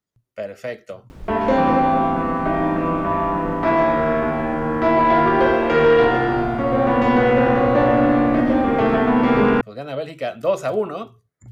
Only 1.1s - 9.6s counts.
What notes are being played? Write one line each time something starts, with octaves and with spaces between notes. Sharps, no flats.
G2 A3
C4
E3
C4
G2
E3
G2 D#4
E3
G2
E3
D#2 E4
D#3
D#2
D#3
D#2 E4
E4
D#3 F4
G4
D#2 C5
D#3 A#4
A#4
C2 F4
A#2
C2 C#4
C4
A#2 B3
B3
C2 B3
C4
A#2
C#4
C2 D4
A#2
E2 D#4
C4
C3 D#3 A#3
A3
E2 A3
B3
C3 D#3 A#3
G#3